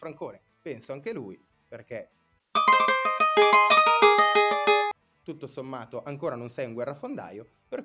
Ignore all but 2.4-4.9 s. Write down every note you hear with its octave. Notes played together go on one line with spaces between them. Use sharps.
D#5 D6
C5 C6
D6
C5
D#5
D#5
G#4 D6
D#5 C6
D#5 D6
D#6
A#4
G#4 D6
D#5
G#4
D5
G#4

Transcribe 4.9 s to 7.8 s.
tutto sommato ancora non sei un guerrafondaio, per